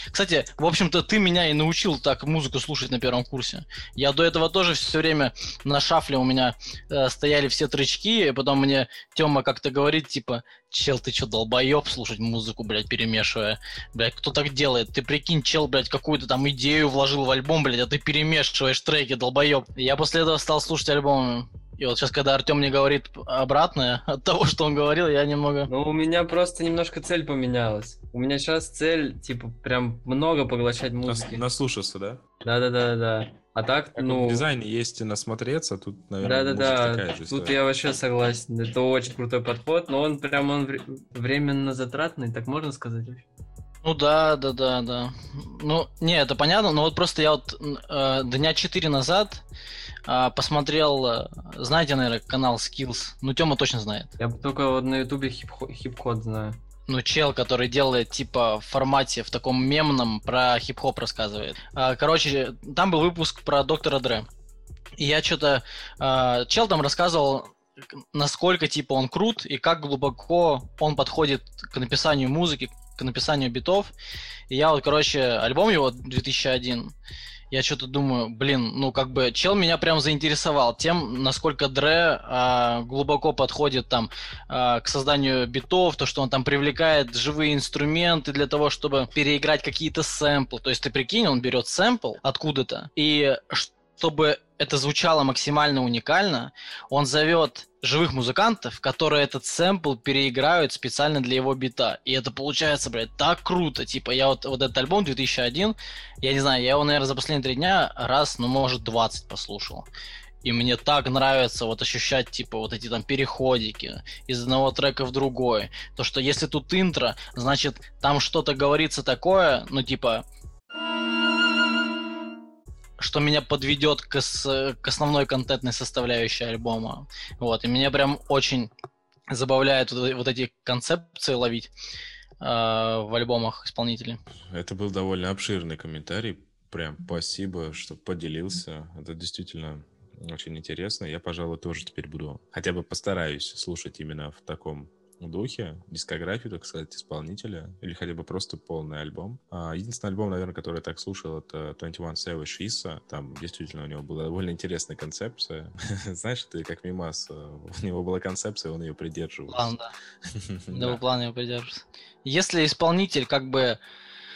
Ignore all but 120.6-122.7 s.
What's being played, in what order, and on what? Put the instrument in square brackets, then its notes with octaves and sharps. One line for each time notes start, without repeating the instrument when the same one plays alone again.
[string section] A#3 D#4 E4 [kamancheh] F6